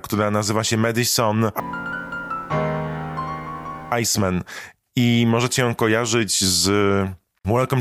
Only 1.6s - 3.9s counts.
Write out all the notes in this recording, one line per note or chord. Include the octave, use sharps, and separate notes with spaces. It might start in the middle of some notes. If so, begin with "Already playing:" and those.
Already playing: F2 C#3 F3 A#3 B5
F6
F6
F#6
F6
E6
D#2 D#3 G#3 B3 C#6
C6
C#6
C#6
C#6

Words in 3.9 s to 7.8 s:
Iceman i możecie ją kojarzyć z Welcome